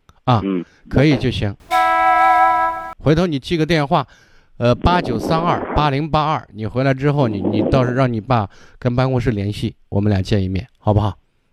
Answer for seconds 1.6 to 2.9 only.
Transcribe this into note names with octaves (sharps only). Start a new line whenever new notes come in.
E4 F#5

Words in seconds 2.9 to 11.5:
回头你记个电话，呃，八九三二八零八二。你回来之后，你你倒是让你爸跟办公室联系，我们俩见一面，好不好？